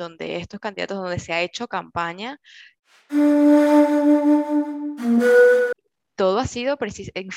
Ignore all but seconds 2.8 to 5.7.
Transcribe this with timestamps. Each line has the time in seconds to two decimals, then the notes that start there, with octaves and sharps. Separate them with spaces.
3.12 D4
4.99 A#3
5.19 B4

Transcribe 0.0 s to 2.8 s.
donde estos candidatos, donde se ha hecho campaña,